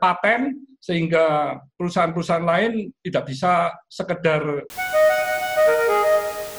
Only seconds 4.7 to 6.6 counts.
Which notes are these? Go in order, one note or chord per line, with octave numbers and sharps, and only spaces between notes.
F#5
D#5
F#5
F#5
F#5
D#5
A#4
A#4
G#4
D#5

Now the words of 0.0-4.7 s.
paten sehingga perusahaan-perusahaan lain tidak bisa sekedar